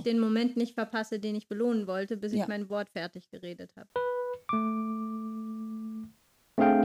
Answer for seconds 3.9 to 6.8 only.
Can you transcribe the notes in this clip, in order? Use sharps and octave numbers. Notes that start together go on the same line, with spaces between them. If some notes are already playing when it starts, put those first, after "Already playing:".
B4
A3 D6
A3 C4 D4 G#4 F5 G5